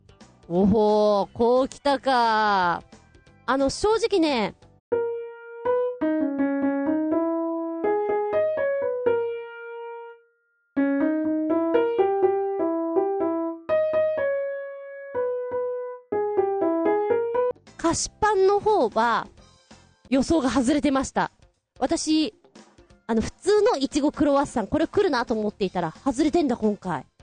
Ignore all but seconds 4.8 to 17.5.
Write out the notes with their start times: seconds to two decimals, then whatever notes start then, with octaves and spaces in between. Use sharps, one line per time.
4.92 A#4
5.65 B4
6.01 D#4
6.20 C#4
6.39 C#4
6.62 C#4
6.86 D#4
7.11 E4
7.84 G#4
8.09 G#4
8.33 D#5
8.57 C#5
8.82 B4
9.06 A#4
10.77 C#4
11.00 D#4
11.25 D#4
11.50 E4
11.74 A#4
11.98 G4
12.23 G4
12.59 E4
12.96 G4
13.20 E4
13.69 D#5
13.93 D#5
14.17 C#5
15.15 B4
15.51 B4
16.12 G#4
16.37 G4
16.61 E4
16.85 G#4
17.10 A#4
17.34 B4